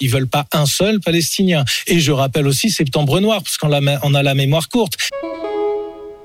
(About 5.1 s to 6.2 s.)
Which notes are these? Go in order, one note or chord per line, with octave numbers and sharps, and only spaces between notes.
C#5
E4
E4
G#4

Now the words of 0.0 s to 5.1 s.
Ils veulent pas un seul Palestinien. Et je rappelle aussi Septembre Noir, parce qu'on a, a la mémoire courte.